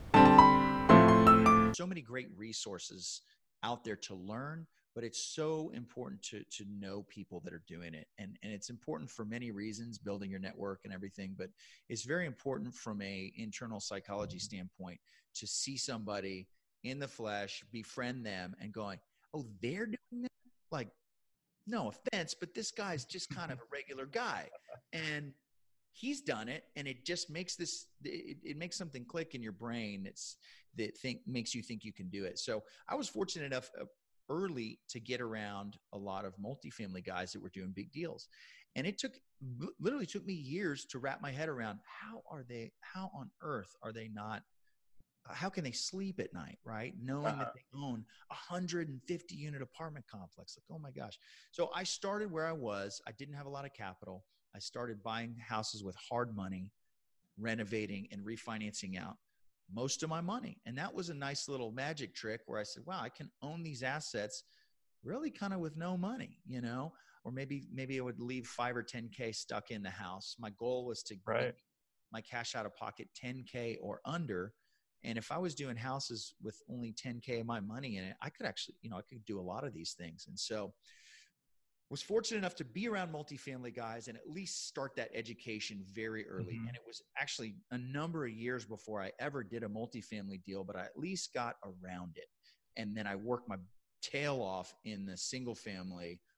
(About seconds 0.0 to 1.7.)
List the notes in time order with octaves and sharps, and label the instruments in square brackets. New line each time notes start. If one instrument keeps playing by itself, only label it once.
[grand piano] D3 G3 C4 A5
A5
B5
A2 F3 A3 C4 C6
C6
E6
D6